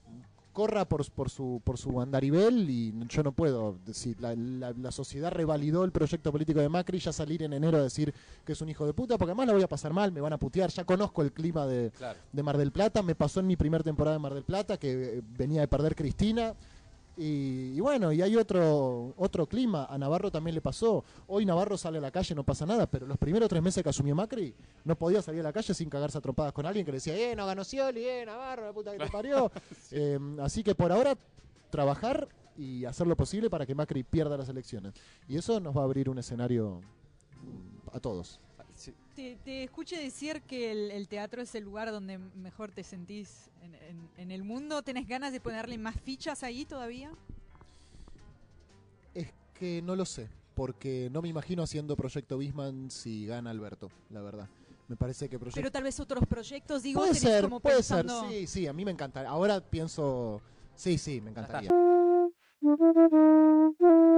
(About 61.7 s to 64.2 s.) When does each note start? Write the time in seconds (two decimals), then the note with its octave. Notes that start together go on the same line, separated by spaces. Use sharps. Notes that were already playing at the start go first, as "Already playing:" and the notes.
Already playing: F4
62.63 D4
62.79 E4
62.94 E4
63.11 D#4
63.81 F4
63.89 E4